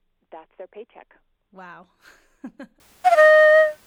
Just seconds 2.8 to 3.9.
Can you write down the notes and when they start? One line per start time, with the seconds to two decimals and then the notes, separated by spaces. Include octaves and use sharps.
3.05 F#5
3.10 F5
3.16 D#5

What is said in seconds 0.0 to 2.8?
that's their paycheck. Wow